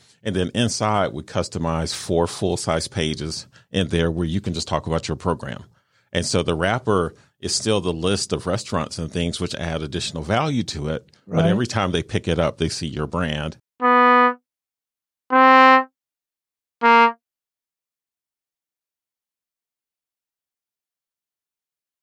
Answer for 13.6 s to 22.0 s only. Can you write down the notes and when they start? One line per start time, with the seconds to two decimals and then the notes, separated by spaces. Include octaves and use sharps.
13.83 B3
15.33 C4
16.83 A#3